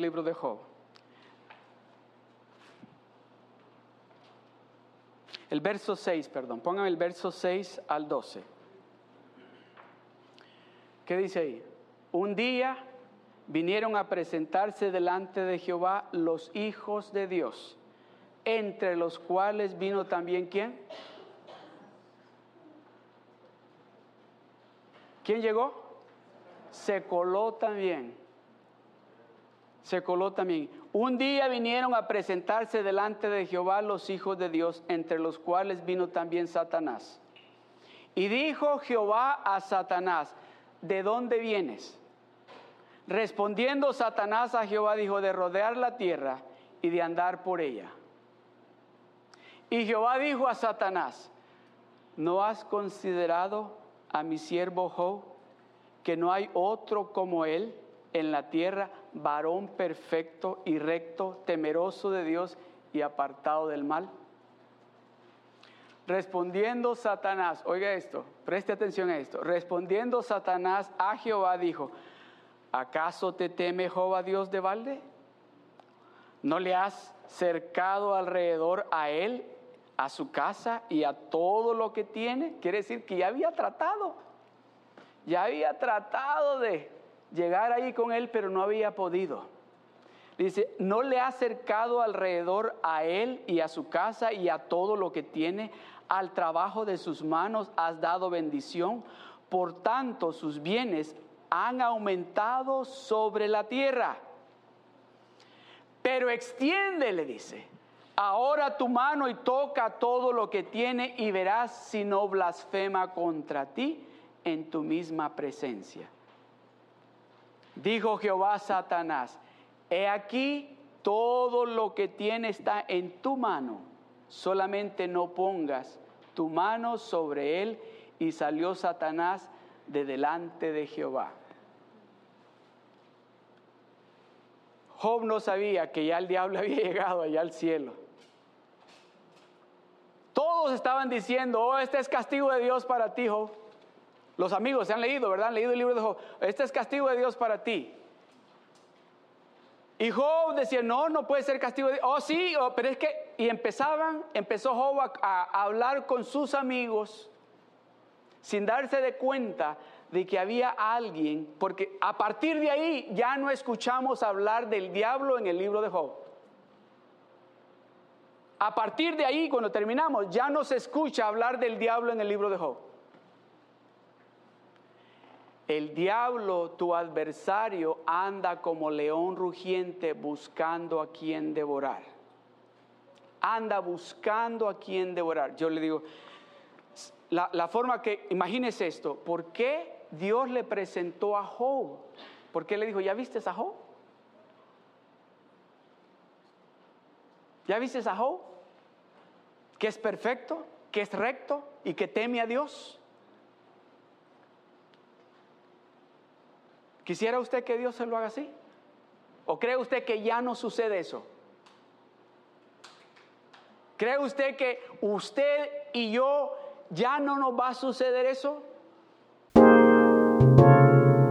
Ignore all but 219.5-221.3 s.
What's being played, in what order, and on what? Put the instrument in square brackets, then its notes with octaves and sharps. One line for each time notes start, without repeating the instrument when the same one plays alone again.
[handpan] A#3 D#4 G4 G#4 A#4 C5
C3
C#3 F4 A4 C#5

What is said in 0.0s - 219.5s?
libro de Job. El verso 6, perdón. Pongan el verso 6 al 12. ¿Qué dice ahí? Un día vinieron a presentarse delante de Jehová los hijos de Dios entre los cuales vino también quién? ¿Quién llegó? Se coló también. Se coló también. Un día vinieron a presentarse delante de Jehová los hijos de Dios, entre los cuales vino también Satanás. Y dijo Jehová a Satanás, ¿de dónde vienes? Respondiendo Satanás a Jehová dijo, de rodear la tierra y de andar por ella. Y Jehová dijo a Satanás, ¿no has considerado a mi siervo Job, que no hay otro como él en la tierra, varón perfecto y recto, temeroso de Dios y apartado del mal? Respondiendo Satanás, oiga esto, preste atención a esto, respondiendo Satanás a Jehová dijo, ¿acaso te teme Jehová Dios de balde? ¿No le has cercado alrededor a él a su casa y a todo lo que tiene, quiere decir que ya había tratado, ya había tratado de llegar ahí con él, pero no había podido. Dice, no le ha acercado alrededor a él y a su casa y a todo lo que tiene, al trabajo de sus manos has dado bendición, por tanto sus bienes han aumentado sobre la tierra. Pero extiende, le dice, Ahora tu mano y toca todo lo que tiene y verás si no blasfema contra ti en tu misma presencia. Dijo Jehová a Satanás, he aquí todo lo que tiene está en tu mano, solamente no pongas tu mano sobre él. Y salió Satanás de delante de Jehová. Job no sabía que ya el diablo había llegado allá al cielo. Todos estaban diciendo, oh, este es castigo de Dios para ti, Job. Los amigos se han leído, ¿verdad? Han leído el libro de Job. Este es castigo de Dios para ti. Y Job decía, no, no puede ser castigo de Dios. Oh, sí, oh, pero es que, y empezaban, empezó Job a, a hablar con sus amigos sin darse de cuenta de que había alguien, porque a partir de ahí ya no escuchamos hablar del diablo en el libro de Job. A partir de ahí, cuando terminamos, ya no se escucha hablar del diablo en el libro de Job. El diablo, tu adversario, anda como león rugiente buscando a quien devorar. Anda buscando a quien devorar. Yo le digo, la, la forma que, imagínese esto, ¿por qué Dios le presentó a Job? ¿Por qué le dijo, ya viste a Job? ¿Ya viste a Job? Que es perfecto, que es recto y que teme a Dios. ¿Quisiera usted que Dios se lo haga así? ¿O cree usted que ya no sucede eso? ¿Cree usted que usted y yo ya no nos va a suceder eso?